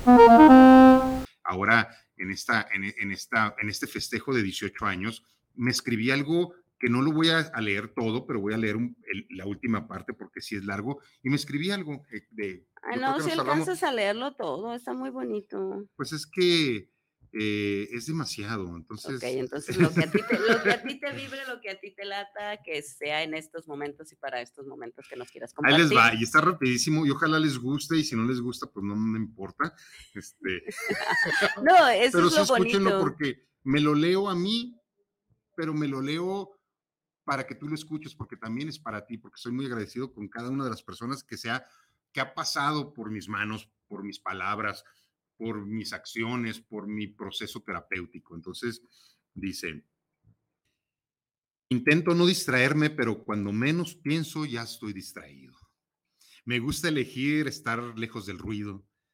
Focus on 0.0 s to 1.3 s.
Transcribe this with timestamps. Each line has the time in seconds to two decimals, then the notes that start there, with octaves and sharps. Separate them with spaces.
0.07 B3
0.17 A#4
0.28 A#3
0.38 D#4
0.48 C4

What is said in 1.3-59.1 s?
ahora en, esta, en, esta, en este festejo de 18 años, me escribí algo que no lo voy a, leer todo, pero voy a leer la última parte porque sí es largo. Y me escribí algo eh, de... Ay, no, si alcanzas a leerlo todo, está muy bonito. Pues es que eh, es demasiado, entonces... Ok, entonces lo que, a ti te, lo que a ti te vibre, lo que a ti te lata, que sea en estos momentos y para estos momentos que nos quieras compartir. Ahí les va, y está rapidísimo, y ojalá les guste, y si no les gusta, pues no me importa. Este... no, eso pero es lo sí, escúchenlo porque me lo leo a mí, pero me lo leo para que tú lo escuches, porque también es para ti, porque soy muy agradecido con cada una de las personas que, sea, que ha pasado por mis manos, por mis palabras, por mis acciones, por mi proceso terapéutico. Entonces, dice, intento no distraerme, pero cuando menos pienso ya estoy distraído. Me gusta elegir estar lejos del ruido